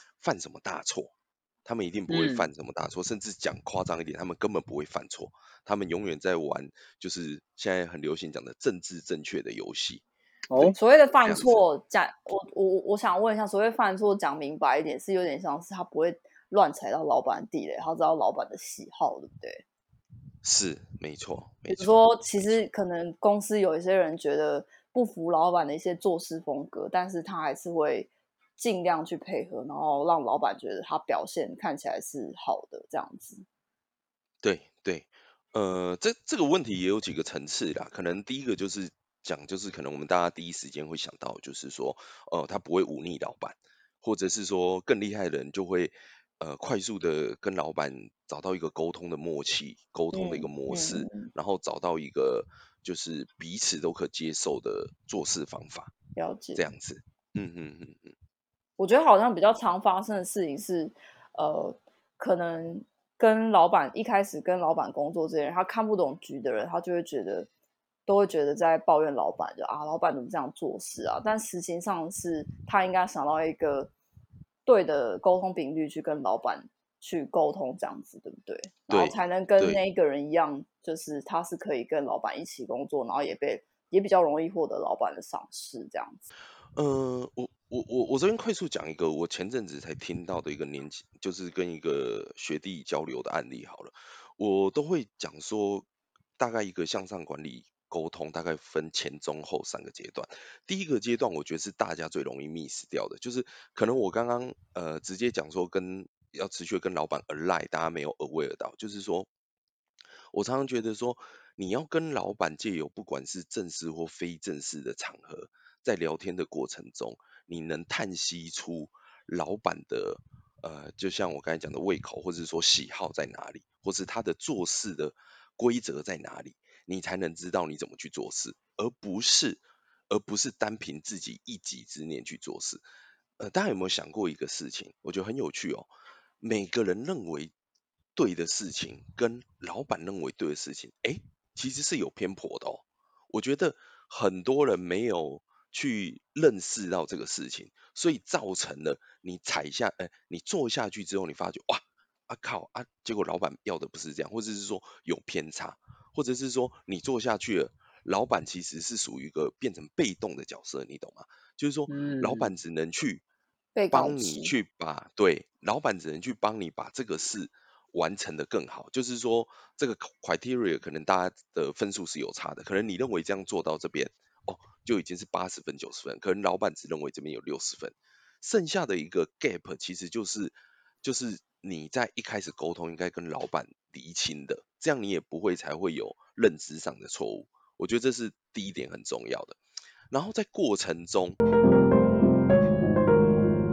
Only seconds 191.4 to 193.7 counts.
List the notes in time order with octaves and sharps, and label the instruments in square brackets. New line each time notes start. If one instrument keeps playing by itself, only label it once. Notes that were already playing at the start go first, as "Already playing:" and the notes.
Already playing: [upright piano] F1 A#4
A#4
F2 C3 G3
A#4
F1 C5
F2 C3 G3
G#1 C#5
G#2 F3
C5
G#1 A#4
G#2 F3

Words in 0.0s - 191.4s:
犯什么大错。他们一定不会嗯犯什么大错，甚至讲夸张一点，他们根本不会犯错。他们永远在玩，就是现在很流行讲的政治正确的游戏。哦，所谓的犯错，讲我我我想问一下，所谓犯错讲明白一点，是有点像是他不会乱踩到老板的地雷，他知道老板的喜好，对不对？是，没错，比如没错。说，其实可能公司有一些人觉得不服老板的一些做事风格，但是他还是会尽量去配合，然后让老板觉得他表现看起来是好的这样子。对对，呃，这这个问题也有几个层次啦。可能第一个就是讲，就是可能我们大家第一时间会想到，就是说，呃，他不会忤逆老板，或者是说更厉害的人就会呃快速的跟老板找到一个沟通的默契，沟通的一个嗯模式，然后找到一个就是彼此都可接受的做事方法，了解这样子。嗯嗯嗯嗯，我觉得好像比较常发生的事情是，呃，可能跟老板一开始跟老板工作这些人，他看不懂局的人，他就会觉得都会觉得在抱怨老板，就啊，老板怎么这样做事啊？但实情上是他应该想到一个对的沟通频率去跟老板去沟通，这样子对不对？然后才能跟那一个人一样，就是他是可以跟老板一起工作，然后也被也比较容易获得老板的赏识，这样子。呃，我我我我这边快速讲一个我前阵子才听到的一个年轻，就是跟一个学弟交流的案例好了。我都会讲说，大概一个向上管理沟通，大概分前中后三个阶段。第一个阶段，我觉得是大家最容易 miss 掉的，就是可能我刚刚呃直接讲说跟要持续跟老板 align，大家没有 aware 到，就是说 我常常觉得说，你要跟老板借由不管是正式或非正式的场合，在聊天的过程中，你能探析出老板的呃，就像我刚才讲的胃口，或者是说喜好在哪里，或是他的做事的规则在哪里，你才能知道你怎么去做事，而不是而不是单凭自己一己之念去做事。呃，大家有没有想过一个事情？我觉得很有趣哦。每个人认为对的事情，跟老板认为对的事情，诶，其实是有偏颇的哦。我觉得很多人没有去认识到这个事情，所以造成了你踩下，呃，你做下去之后，你发觉哇，啊靠啊，结果老板要的不是这样，或者是说有偏差，或者是说你做下去了，老板其实是属于一个变成被动的角色，你懂吗？就是说，老板只能去帮你去把对，老板只能去帮你把这个事完成的更好。就是说，这个 criteria 可能大家的分数是有差的，可能你认为这样做到这边 哦。就已经是八十分九十分，可能老板只认为这边有六十分，剩下的一个 gap 其实就是 就是你在一开始沟通应该跟老板厘清的，这样你也不会才会有认知上的错误。我觉得这是第一点很重要的。然后在过程中，